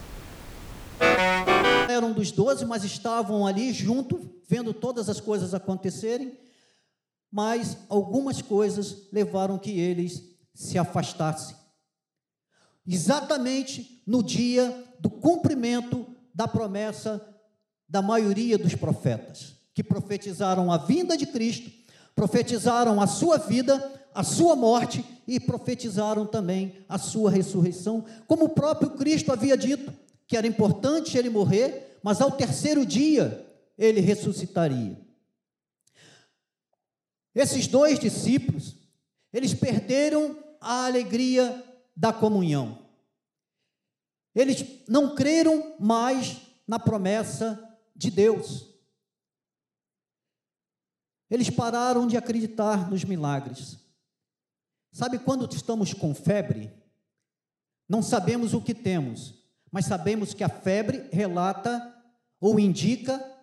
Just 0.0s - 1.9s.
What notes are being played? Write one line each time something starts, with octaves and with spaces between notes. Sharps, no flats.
A2 C3 E3 F#3 B3 E4
F#3
D2 A2 C3 F3 G3 F#4
C#3 E3 G3 B3 G4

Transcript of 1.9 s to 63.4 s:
eram dos doze, mas estavam ali junto, vendo todas as coisas acontecerem, mas algumas coisas levaram que eles se afastassem. Exatamente no dia do cumprimento da promessa da maioria dos profetas, que profetizaram a vinda de Cristo, profetizaram a sua vida, a sua morte e profetizaram também a sua ressurreição, como o próprio Cristo havia dito, que era importante ele morrer, mas ao terceiro dia ele ressuscitaria. Esses dois discípulos, eles perderam a alegria da comunhão. Eles não creram mais na promessa de Deus. Eles pararam de acreditar nos milagres. Sabe quando estamos com febre? Não sabemos o que temos, mas sabemos que a febre relata ou indica